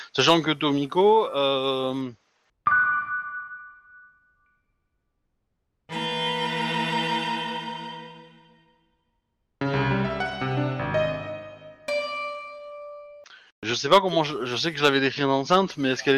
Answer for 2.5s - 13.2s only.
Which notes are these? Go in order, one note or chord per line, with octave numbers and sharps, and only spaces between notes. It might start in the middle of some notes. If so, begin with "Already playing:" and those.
D6 F#6
E3 A#3 B4 A#5 G6
C#3
C2
G3
E5
F#5
C3
D4
G#1
D#5
D5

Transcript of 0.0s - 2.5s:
Sachant que Tomiko, euh,